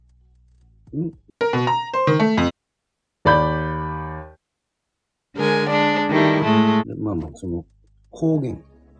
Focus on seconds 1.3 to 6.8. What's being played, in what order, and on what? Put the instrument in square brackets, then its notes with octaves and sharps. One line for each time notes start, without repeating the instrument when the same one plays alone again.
[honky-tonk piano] A#4
B2
A#5
C5
D#3
A3
F2
[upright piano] D#2 D5 B5 G6
[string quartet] D3 G#3 A#4 G#5
G#3 D4 D5
D#3 G3 A3 E4
A2 G#3 A3